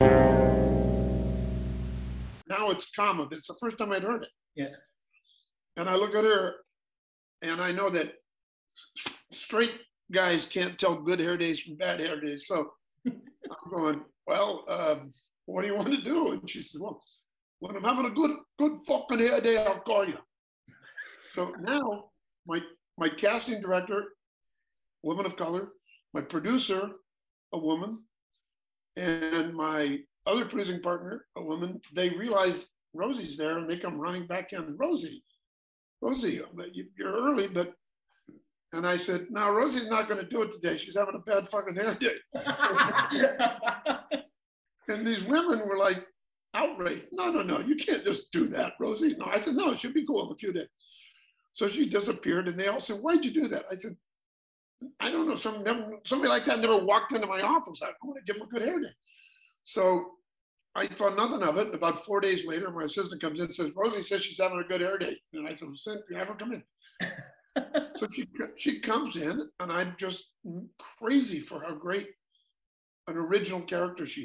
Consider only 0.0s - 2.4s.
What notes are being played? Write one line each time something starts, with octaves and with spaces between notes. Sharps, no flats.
B1 G#2 C3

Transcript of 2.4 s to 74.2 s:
Now it's common. It's the first time I'd heard it. Yeah. And I look at her and I know that straight guys can't tell good hair days from bad hair days. So I'm going, well, um, what do you want to do? And she says, well, when I'm having a good, good fucking hair day, I'll call you. So now my my casting director, woman of color, my producer, a woman, and my other producing partner, a woman, they realize Rosie's there and they come running back in. Rosie, Rosie, you- you're early, but and I said, no, Rosie's not going to do it today. She's having a bad fucking hair day. And these women were like outraged. No, no, no, you can't just do that, Rosie. No, I said, no, it should be cool in a few days. So she disappeared, and they all said, "Why'd you do that?" I said, "I don't know. Some never, somebody like that never walked into my office. I want to give him a good hair day." So I thought nothing of it. About four days later, my assistant comes in and says, "Rosie says she's having a good hair day," and I said, well, "Send, have her come in." so she she comes in, and I'm just crazy for how great an original character she